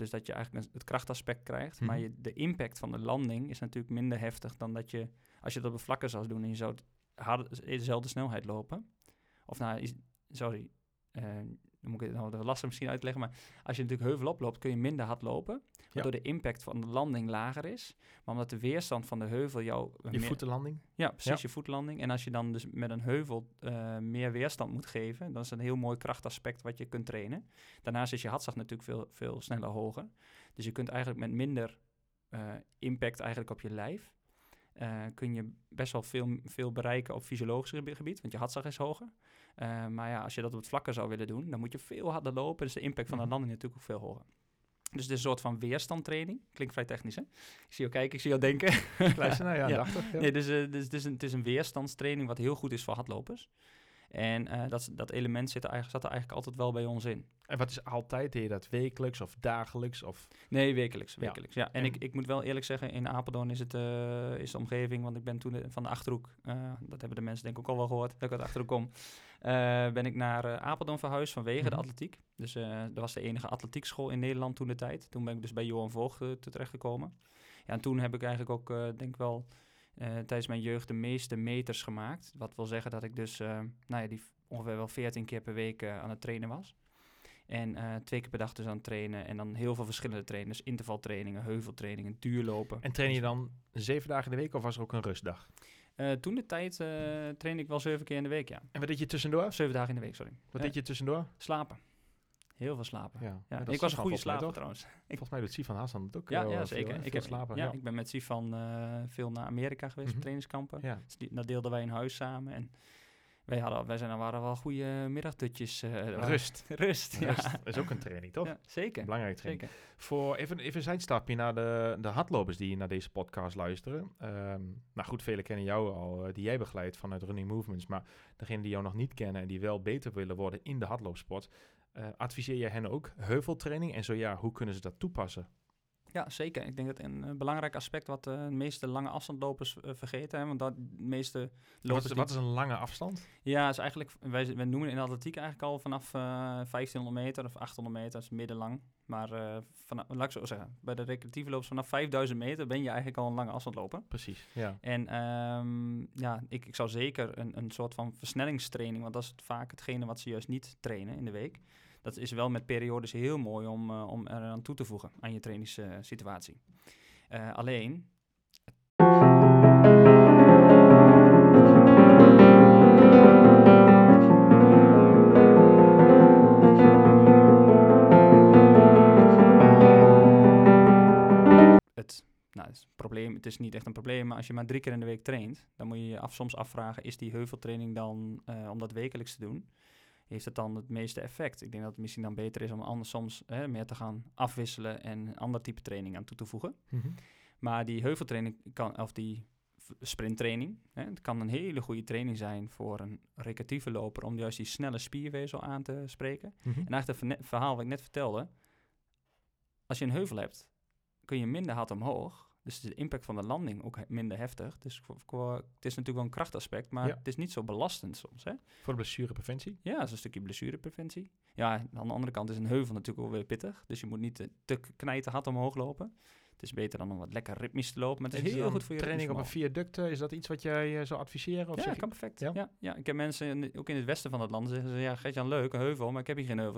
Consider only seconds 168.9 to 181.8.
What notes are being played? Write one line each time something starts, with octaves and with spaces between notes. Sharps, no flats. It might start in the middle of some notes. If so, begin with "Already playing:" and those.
F3 F#4
C3
C3
C3 E4
G#3
C3
G#3 D4
C#4
F3 C4
G#3 C#4
C3 C#4
D4
C#4
G#3
D4
C#4
F3
A#2 C4
C#4
A#2 C4
C#4
G3 C4
C#4
A#2 C4
C#4
G3 C4
A#2
A#2 B3
C4
G3
B3
G3
B3
A#2 C4
G3
G3
A#2 C#4
F3
A#2
B3
F3 C4
G#3
A#2
A#3
G#3 B3
F3
F3
F3 B3
C4
F3 B3
A#2
F3 A#3
B3
A#2
B3
A#2
B3
F3 B3
A#2
A3
A3 C4
F3
A#2
A#2 B3
A3
A3
G3 A#3
G3 A#3
B3
B2
G3 B3
B2
B2
G3
G3
G3
G3
G3
G3 D4
D#4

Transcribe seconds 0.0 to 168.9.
Dus dat je eigenlijk het krachtaspect krijgt. Mm-hmm. Maar je, de impact van de landing is natuurlijk minder heftig dan dat je, als je dat op vlakken zou doen en je zou harde, dezelfde snelheid lopen. Of nou, sorry, dan moet ik het nou lastig misschien uitleggen, maar als je natuurlijk heuvel oploopt, kun je minder hard lopen, waardoor ja. de impact van de landing lager is. Maar omdat de weerstand van de heuvel jou... Je meer... voetenlanding? Ja, precies, ja. je voetlanding. En als je dan dus met een heuvel uh, meer weerstand moet geven, dan is dat een heel mooi krachtaspect wat je kunt trainen. Daarnaast is je hartslag natuurlijk veel, veel sneller hoger. Dus je kunt eigenlijk met minder uh, impact eigenlijk op je lijf, uh, kun je best wel veel, veel bereiken op fysiologisch gebied, want je hartslag is hoger. Uh, maar ja, als je dat op het vlakke zou willen doen, dan moet je veel harder lopen. Dus de impact van de landing natuurlijk ook veel hoger. Dus het is een soort van weerstandtraining. Klinkt vrij technisch, hè? Ik zie jou kijken, ik zie jou denken. Luister, nou ja, ja. Ja. Nee, dus, uh, dus, dus een, het is een weerstandstraining wat heel goed is voor hardlopers. En uh, dat, dat element zit er eigenlijk, zat er eigenlijk altijd wel bij ons in. En wat is altijd? Deed je dat wekelijks of dagelijks? Of? Nee, wekelijks. wekelijks ja. En, ik, ik moet wel eerlijk zeggen, in Apeldoorn is, het, uh, is de omgeving, want ik ben toen van de Achterhoek, uh, dat hebben de mensen denk ik ook al wel gehoord, dat ik uit de Achterhoek kom, ben ik naar Apeldoorn verhuisd vanwege de mhm. atletiek. Dus dat was de enige atletiekschool in Nederland toen de tijd. Toen ben ik dus bij Johan Voogd terechtgekomen. Ja, en toen heb ik eigenlijk ook, denk ik wel uh, tijdens mijn jeugd de meeste meters gemaakt. Wat wil zeggen dat ik dus uh, nou ja, die ongeveer wel 14 keer per week uh, aan het trainen was. En twee keer per dag dus aan het trainen. En dan heel veel verschillende trainers. Intervaltrainingen, heuveltrainingen, duurlopen. En train je dan zeven dagen in de week of was er ook een rustdag? toen de tijd train ik wel zeven keer in de week, ja. En wat deed je tussendoor? Zeven dagen in de week, sorry. Wat deed je tussendoor? Slapen. Heel veel slapen. Ja, ja. ik was een goede slaper trouwens. Volgens mij doet Sifan Hassan het ook. Ja, ja zeker. ik heb slapen. Ja, ik ben met Sifan uh, veel naar Amerika geweest, mm trainingskampen. Ja. Dus die, daar deelden wij een huis samen. En wij, hadden, wij zijn, waren wel goede middagdutjes. Uh, rust. rust, ja. Is ook een training, toch? Ja, zeker. Belangrijk training. Zeker. Voor even, even een zijstapje naar de, de hardlopers die naar deze podcast luisteren. Um, nou goed, velen kennen jou al, die jij begeleidt vanuit Running Movements. Maar degenen die jou nog niet kennen en die wel beter willen worden in de hardloopsport... Uh, adviseer je hen ook heuveltraining? En zo ja, hoe kunnen ze dat toepassen? Ja, zeker. Ik denk dat een, een belangrijk aspect wat uh, de meeste lange afstandlopers uh, vergeten. Hè, want dat de meeste lopers... Wat is, wat is, een lange afstand? Ja, is eigenlijk, wij, wij noemen in de atletiek eigenlijk al vanaf uh, 1500 meter of 800 meter, dat is middenlang. Maar van, laat ik zo zeggen, bij de recreatieve lopers vanaf 5000 meter ben je eigenlijk al een lange afstandloper. Precies, ja. En um, ja, ik, ik zou zeker een, een soort van versnellingstraining, want dat is vaak hetgene wat ze juist niet trainen in de week dat is wel met periodes heel mooi om, uh, om eraan toe te voegen aan je trainingssituatie. Uh, alleen, het,